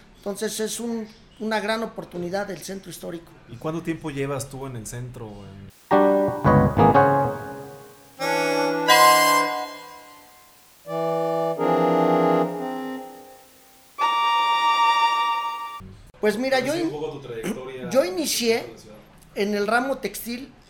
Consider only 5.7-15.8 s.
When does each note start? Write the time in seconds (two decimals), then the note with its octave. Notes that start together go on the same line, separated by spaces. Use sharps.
5.91 G3 D4 F#4 G4 A#5
6.44 G1 C#2 B4 C#5 D#5
6.77 G#1 E3 A#3 G#4
6.94 C#3 C#4 G#4 C5 C#5 F#5
8.20 E3 C#4 D4
8.88 C5 D#5 F#5 B5 C6
10.87 E3 D5
11.58 E3 F3 C4 D4 G#4 A#4
12.58 C4
13.99 A#5 D6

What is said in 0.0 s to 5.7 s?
Entonces es una gran oportunidad del centro histórico. ¿Y cuánto tiempo llevas tú en el centro?